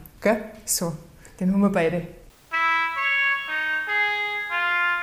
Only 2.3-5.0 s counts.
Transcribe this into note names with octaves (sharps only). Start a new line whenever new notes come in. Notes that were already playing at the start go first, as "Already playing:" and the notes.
E4
C#5
D#4
G#4
F4